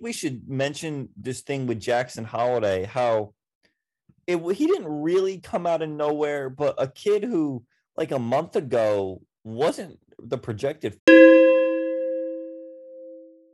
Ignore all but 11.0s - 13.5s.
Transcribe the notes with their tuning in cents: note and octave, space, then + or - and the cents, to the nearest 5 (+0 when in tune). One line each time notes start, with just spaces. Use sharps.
E4 -20 C5 +0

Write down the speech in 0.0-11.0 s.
we should mention this thing with Jackson Holliday, how it he didn't really come out of nowhere, but a kid who like a month ago wasn't the projected